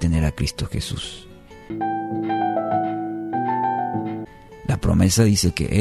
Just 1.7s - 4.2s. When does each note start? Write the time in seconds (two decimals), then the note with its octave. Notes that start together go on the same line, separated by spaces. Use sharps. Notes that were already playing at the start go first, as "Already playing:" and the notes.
Already playing: A2 E3
1.81 G5
2.11 A2 E3
2.29 G5
2.41 F#5
2.56 E5
2.71 A2 E3 F#5
3.33 B2 G5
3.48 A5
3.63 G5
3.78 F#5
3.93 A2 E3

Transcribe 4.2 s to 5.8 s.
La promesa dice que